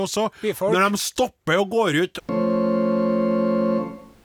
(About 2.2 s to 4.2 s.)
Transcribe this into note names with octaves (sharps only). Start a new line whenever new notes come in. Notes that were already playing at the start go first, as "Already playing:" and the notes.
F3 A3 C#4 C5 C#5